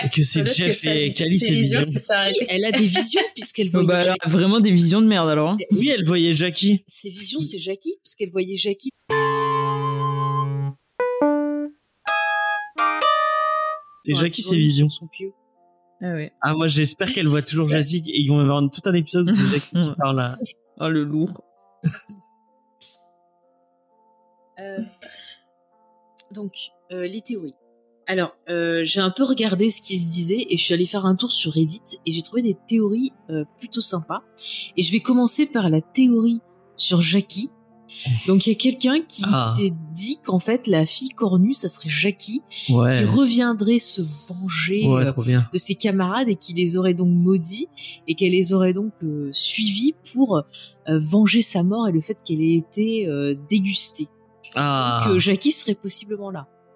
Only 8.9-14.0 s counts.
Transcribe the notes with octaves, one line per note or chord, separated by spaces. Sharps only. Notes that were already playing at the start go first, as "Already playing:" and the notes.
C#3 A4 C6 A6
B4
D4
E5 G#5 D#6
D#4 G#4 F5 D6
D5 D#5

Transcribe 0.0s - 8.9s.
Et que c'est sa- et Cali, c'est Si, elle a des visions puisqu'elle Oh, voyait. bah, elle a vraiment des visions de merde alors. hein. Oui, elle voyait Jackie. Ses visions, c'est Jackie, puisqu'elle voyait Jackie.